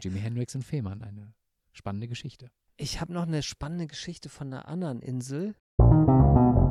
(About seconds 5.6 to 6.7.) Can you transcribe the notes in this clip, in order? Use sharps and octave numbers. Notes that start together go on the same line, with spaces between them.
A#1
D#3
C3
C#2
B2
F1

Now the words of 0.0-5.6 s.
Jimi Hendrix und Fehmarn, eine spannende Geschichte. Ich habe noch eine spannende Geschichte von einer anderen Insel